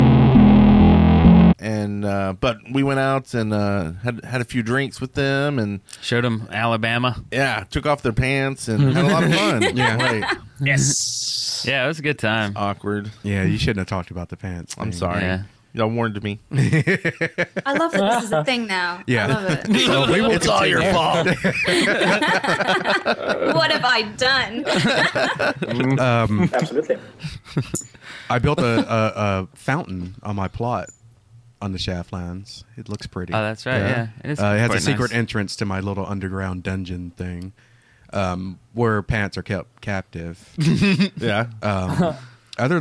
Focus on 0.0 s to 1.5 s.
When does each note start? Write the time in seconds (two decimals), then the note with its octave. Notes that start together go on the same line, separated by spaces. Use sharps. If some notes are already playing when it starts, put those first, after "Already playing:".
Already playing: D2 C3 A3 C4
0.35 E1 G#3 B3
0.80 E2
1.25 D2 F3 A3